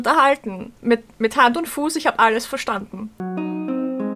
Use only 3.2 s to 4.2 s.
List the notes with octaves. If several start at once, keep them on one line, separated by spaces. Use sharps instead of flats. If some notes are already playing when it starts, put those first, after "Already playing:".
Already playing: F#3
D#4
C4
G#3